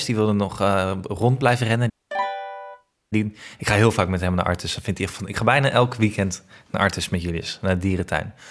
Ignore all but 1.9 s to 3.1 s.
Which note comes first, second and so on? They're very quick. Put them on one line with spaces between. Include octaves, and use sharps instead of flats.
D5 G5 B5 B4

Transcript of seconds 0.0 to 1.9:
Die wilde nog eh, rond blijven rennen.